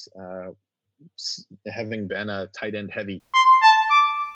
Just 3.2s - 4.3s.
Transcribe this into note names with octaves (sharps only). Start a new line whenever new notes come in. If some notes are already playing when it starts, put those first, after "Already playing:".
C6
A5
D6